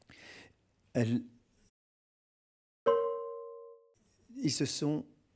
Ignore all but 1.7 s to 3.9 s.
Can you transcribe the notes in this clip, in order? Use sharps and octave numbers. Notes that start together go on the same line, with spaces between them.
A#4 C#5 C6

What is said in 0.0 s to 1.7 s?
Elle,